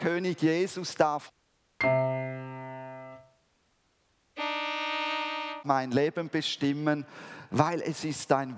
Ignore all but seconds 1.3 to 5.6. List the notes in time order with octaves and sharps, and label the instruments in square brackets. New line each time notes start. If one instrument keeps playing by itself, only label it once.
[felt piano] C3 C7
[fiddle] D4 D#4